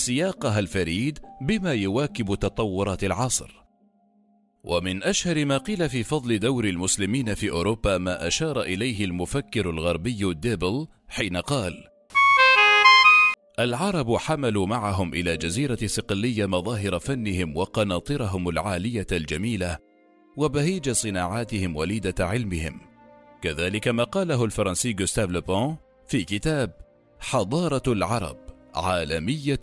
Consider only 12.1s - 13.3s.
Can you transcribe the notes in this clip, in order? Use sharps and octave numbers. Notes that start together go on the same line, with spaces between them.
C#6
C5
G#4
C6
D#6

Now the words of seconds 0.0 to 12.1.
سياقها الفريد بما يواكب تطورات العصر. ومن أشهر ما قيل في فضل دور المسلمين في أوروبا ما أشار إليه المفكر الغربي ديبل حين قال: